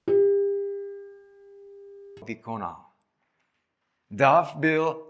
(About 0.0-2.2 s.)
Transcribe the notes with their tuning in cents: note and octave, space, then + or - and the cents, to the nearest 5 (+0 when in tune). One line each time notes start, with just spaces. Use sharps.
G4 +35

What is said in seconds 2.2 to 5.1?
vykonal. Dav byl